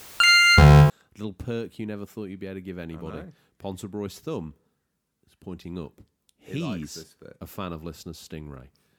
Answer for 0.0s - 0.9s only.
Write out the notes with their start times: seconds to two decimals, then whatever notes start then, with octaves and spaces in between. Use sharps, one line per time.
0.20 F6 C7
0.58 D2